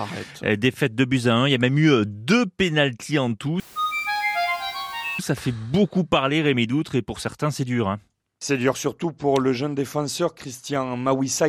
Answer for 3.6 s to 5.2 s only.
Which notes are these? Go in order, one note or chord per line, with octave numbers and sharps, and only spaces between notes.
D#6
D7
G#5
C7
F5
C6
G5
C#6
A#5
E7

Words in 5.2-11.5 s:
Ça fait beaucoup parler Rémi Doutre et pour certains c'est dur. Hein. C'est dur surtout pour le jeune défenseur Christian Mawissa.